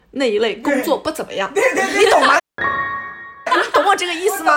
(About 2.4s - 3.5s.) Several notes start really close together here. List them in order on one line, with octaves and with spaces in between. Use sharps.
G#6 A#6 C#6